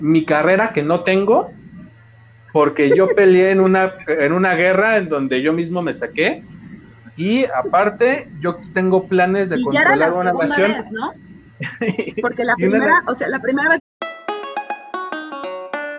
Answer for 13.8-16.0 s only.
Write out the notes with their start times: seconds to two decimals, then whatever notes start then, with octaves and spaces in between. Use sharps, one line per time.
14.02 E5
14.28 G#4
14.43 C#5
14.57 G#5
14.70 G#5
14.94 F#4
15.12 D#4
15.32 C#4
15.43 F#3
15.73 D4